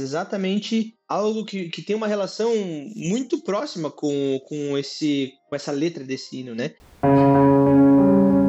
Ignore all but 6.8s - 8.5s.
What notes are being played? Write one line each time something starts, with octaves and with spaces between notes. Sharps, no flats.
C#3
C#3
C#4
G3
C#4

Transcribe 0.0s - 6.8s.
exatamente algo que, que tem uma relação muito próxima com, com, esse, com essa letra desse hino, né?